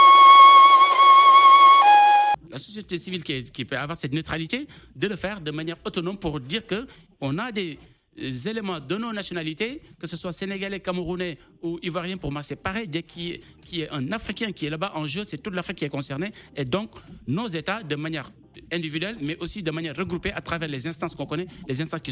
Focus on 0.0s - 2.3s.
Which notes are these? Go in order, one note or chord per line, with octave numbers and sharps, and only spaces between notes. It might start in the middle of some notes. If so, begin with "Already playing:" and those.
Already playing: C#6
C#6
G#5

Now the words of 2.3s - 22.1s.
La société civile qui, est- qui peut avoir cette neutralité, de le faire de manière autonome pour dire que on a des éléments de nos nationalités, que ce soit sénégalais, camerounais ou ivoirien, pour moi c'est pareil. Dès qu'il y, ait un Africain qui est là-bas en jeu, c'est toute l'Afrique qui est concernée. Et donc, nos États, de manière individuelle, mais aussi de manière regroupée à travers les instances qu'on connaît, les instances qui